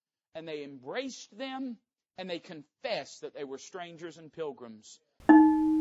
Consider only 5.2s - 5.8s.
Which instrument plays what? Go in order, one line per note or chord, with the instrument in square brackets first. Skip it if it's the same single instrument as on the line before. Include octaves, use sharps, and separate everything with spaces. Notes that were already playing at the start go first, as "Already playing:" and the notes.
[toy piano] D#4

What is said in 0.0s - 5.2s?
and they embraced them, and they confessed that they were strangers and pilgrims